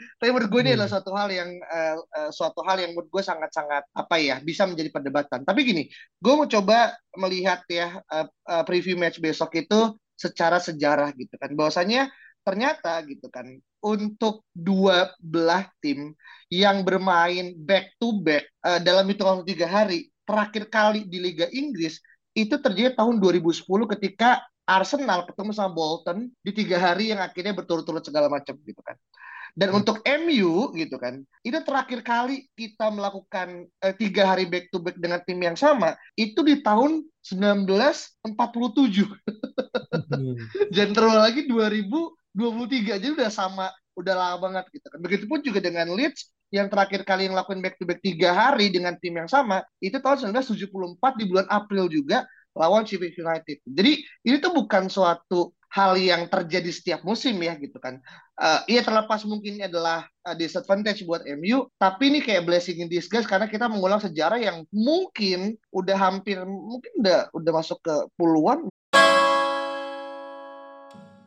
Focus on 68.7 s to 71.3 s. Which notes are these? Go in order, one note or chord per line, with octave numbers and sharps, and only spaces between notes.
C#4 E4 G#5 B5 C6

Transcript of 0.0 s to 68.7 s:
Tapi menurut gue ini hmm. adalah suatu hal yang uh, uh, suatu hal yang menurut gue sangat-sangat apa ya bisa menjadi perdebatan. Tapi gini, gue mau coba melihat ya uh, uh, preview match besok itu secara sejarah gitu kan. Bahwasanya ternyata gitu kan untuk dua belah tim yang bermain back to back uh, dalam hitungan tiga hari terakhir kali di Liga Inggris itu terjadi tahun 2010 ketika Arsenal ketemu sama Bolton di tiga hari yang akhirnya berturut-turut segala macam gitu kan. Dan hmm. untuk MU gitu kan, itu terakhir kali kita melakukan eh, tiga hari back to back dengan tim yang sama itu di tahun 1947. Hmm. Dan terlalu lagi 2023 jadi udah sama, udah lama banget gitu kan. Begitupun juga dengan Leeds yang terakhir kali yang lakukan back to back tiga hari dengan tim yang sama itu tahun 1974 di bulan April juga lawan Sheffield United. Jadi ini tuh bukan suatu hal yang terjadi setiap musim ya gitu kan. Uh, iya terlepas mungkin adalah uh, disadvantage buat MU, tapi ini kayak blessing in disguise karena kita mengulang sejarah yang mungkin udah hampir mungkin udah udah masuk ke puluhan